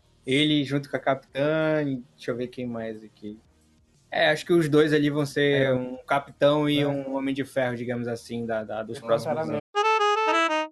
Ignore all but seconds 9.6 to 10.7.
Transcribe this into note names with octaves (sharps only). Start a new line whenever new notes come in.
G#4
A4
G#4
A4
D#4
E4
D#4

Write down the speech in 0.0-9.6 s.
Ele junto com a capitã. e Deixa eu ver quem mais aqui. É, acho que os dois ali vão ser um capitão e um homem de ferro, digamos assim, da, da- dos próximos Pantera anos.